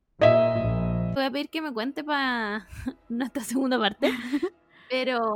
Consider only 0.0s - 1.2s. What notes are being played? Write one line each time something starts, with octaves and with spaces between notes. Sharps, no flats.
A#2 D#5 E5
A#1